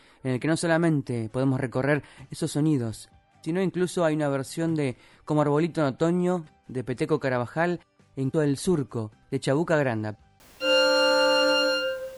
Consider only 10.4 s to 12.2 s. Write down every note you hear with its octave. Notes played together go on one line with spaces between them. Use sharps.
D4 C5 F6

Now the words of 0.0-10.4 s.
en el que no solamente podemos recorrer esos sonidos, sino incluso hay una versión de Como Arbolito en Otoño, de Peteco Carabajal, en todo el surco, de Chabuca Granda.